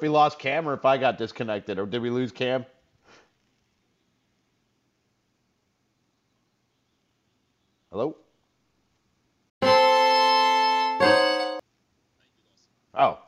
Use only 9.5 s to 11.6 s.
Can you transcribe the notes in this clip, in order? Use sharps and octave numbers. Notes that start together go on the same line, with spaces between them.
C4 A4 C6
D#4 C5 C#5 F#5